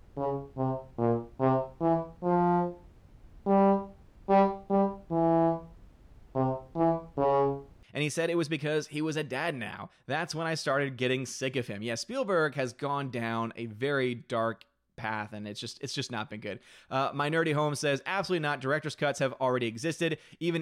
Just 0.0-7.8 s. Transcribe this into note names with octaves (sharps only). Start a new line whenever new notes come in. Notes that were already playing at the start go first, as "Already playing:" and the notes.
C#3
C3
A#2
C3
E3
F3
G3
G3
G3
E3
C3
E3
C#3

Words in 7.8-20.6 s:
And he said it was because he was a dad now. That's when I started getting sick of him. Yeah, Spielberg has gone down a very dark path and it's just it's just not been good uh, my nerdy home says absolutely not director's cuts have already existed even